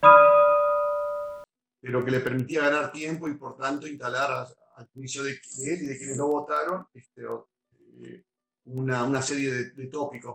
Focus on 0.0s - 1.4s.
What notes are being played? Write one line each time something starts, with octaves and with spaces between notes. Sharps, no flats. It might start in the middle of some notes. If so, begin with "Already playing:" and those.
D5 B5 D#6 F6 D#7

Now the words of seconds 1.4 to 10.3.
pero que le permitía ganar tiempo y por tanto instalar al juicio de, de, él y de quienes lo votaron este, eh, una, una serie de, de, tópicos.